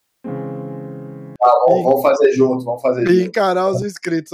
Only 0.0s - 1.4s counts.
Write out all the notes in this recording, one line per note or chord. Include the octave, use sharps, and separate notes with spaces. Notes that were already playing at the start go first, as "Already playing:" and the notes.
C#3 E3 G#3 C4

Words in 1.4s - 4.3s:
Tá bom, e, vamos fazer junto, vamos fazer e junto. encarar os inscritos.